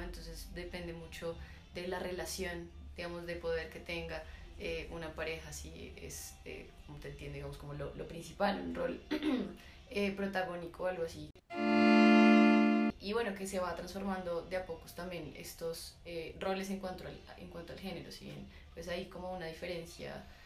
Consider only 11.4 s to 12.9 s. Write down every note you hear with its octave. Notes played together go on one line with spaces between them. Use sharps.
A3 D4 F4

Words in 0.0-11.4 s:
Entonces depende mucho de la relación, digamos, de poder que tenga eh, una pareja, si es, eh, como te entiende, digamos, como lo, lo principal, un rol protagónico o algo así.